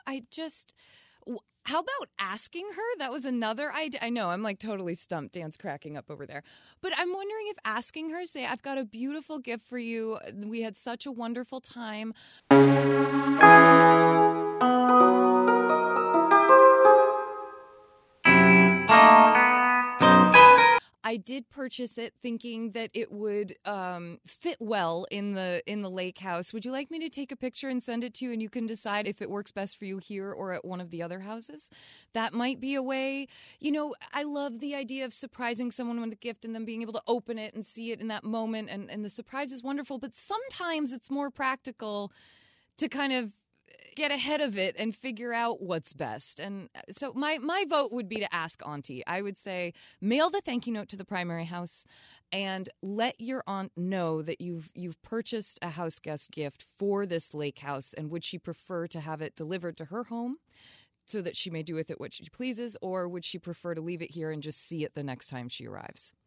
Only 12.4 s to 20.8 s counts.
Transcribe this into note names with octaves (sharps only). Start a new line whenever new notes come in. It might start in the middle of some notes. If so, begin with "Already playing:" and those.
C#3 C#4
E3 G#4 G#5
B3
B4
F#3
A#4
D#5
E6
E4
G4
C5
G#4
F#2 C3 E4
A3 A#3 D#4
B3
B1 F#2 D#4 C5
B4 G#5
A#4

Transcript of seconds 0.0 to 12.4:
I just how about asking her? That was another idea. I know I'm like totally stumped. Dan's cracking up over there. But I'm wondering if asking her, say, I've got a beautiful gift for you. We had such a wonderful time.